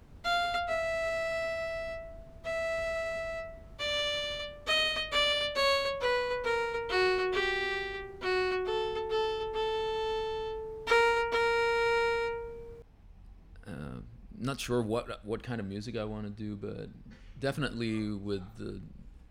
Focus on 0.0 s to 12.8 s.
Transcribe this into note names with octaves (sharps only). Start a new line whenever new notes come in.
F5
E5
E5
D5
D#5
D5
C#5
B4
A#4
F#4
G4
F#4
A4
A4
A4
A#4
A#4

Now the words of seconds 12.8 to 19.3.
uh, not sure what what kind of music I want to do, but definitely with the